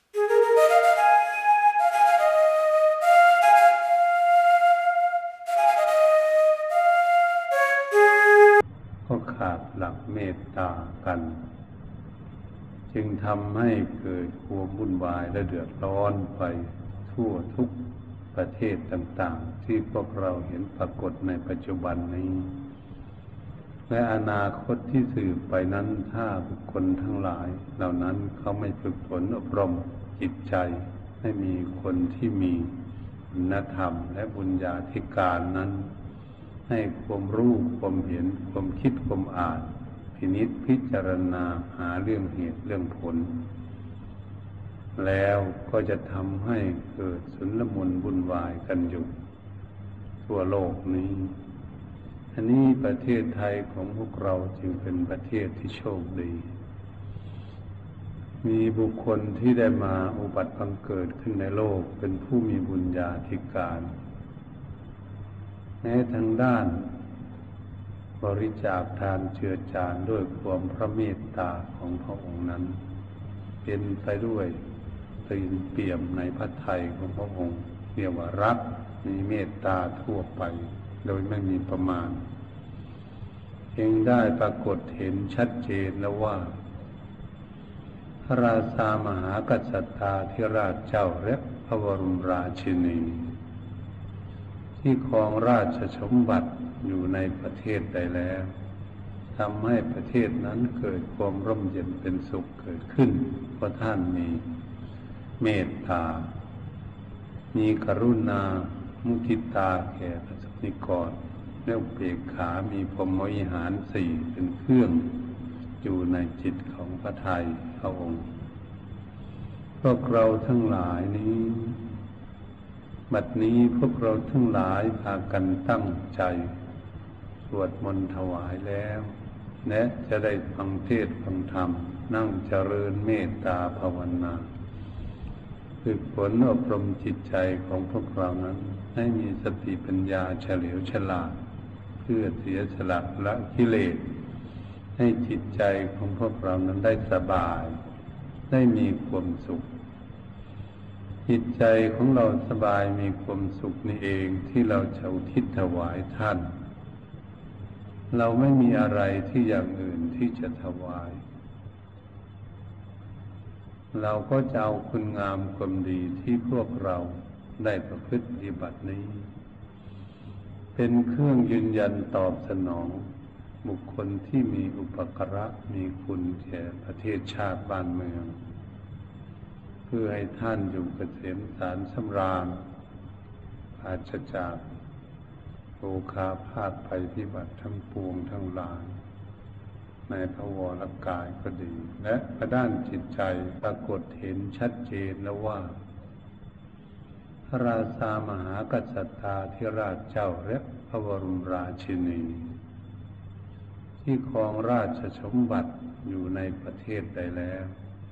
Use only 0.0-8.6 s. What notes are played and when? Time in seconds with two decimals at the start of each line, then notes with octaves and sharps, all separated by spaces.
0.15 G#4
0.29 A#4
0.42 A#4
0.56 D#5
0.70 F5
0.83 F5
0.97 G#5
1.79 F5
1.92 G#5
2.06 F5
2.19 D#5
3.01 F5
3.42 G#5
3.56 F5
3.83 F5
5.47 F5
5.57 G#5
5.67 F5
5.77 D#5
5.87 D#5
6.70 F5
7.51 C#5
7.92 G#4